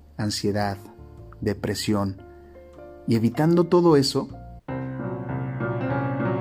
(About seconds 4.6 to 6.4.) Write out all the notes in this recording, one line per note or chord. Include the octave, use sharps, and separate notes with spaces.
C2 C4
A#2 F#3
C2
A#2 F#3
C4
C2 C#4
A#2
F#3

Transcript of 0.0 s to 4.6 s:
ansiedad, depresión. Y evitando todo eso,